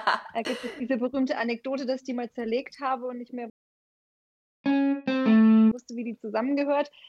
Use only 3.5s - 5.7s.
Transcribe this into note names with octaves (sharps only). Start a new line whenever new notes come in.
C#4
C4
A3